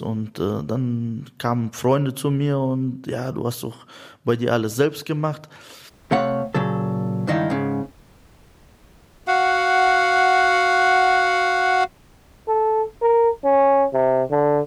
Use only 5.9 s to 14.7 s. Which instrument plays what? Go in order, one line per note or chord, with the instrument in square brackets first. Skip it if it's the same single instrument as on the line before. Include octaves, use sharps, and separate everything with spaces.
[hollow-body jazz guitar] C3 A3 C#5 F5 F#5
A#2 C#3 F#3 A4
C#2 G2 D#3 D#4 E4 F5
G#2 C#3
[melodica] F#4 F5 F#5
[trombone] A4
A#4
C#4
C3
D3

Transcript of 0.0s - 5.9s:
Und äh, dann kamen Freunde zu mir und ja, du hast doch bei dir alles selbst gemacht.